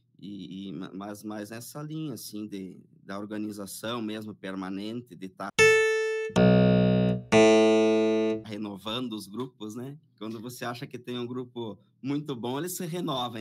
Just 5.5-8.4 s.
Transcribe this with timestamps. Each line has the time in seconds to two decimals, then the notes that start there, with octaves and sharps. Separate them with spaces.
5.59 A4
6.36 B1
7.32 A2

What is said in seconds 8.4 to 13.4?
renovando os grupos, né? Quando você acha que tem um grupo muito bom, ele se renova.